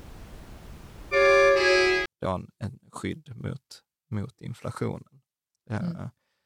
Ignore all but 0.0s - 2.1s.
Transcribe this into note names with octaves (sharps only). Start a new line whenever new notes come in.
F4 G4 C#5 D6
E4 F#4 G#4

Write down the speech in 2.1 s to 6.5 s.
då en, en skydd mot mot inflationen. Mm.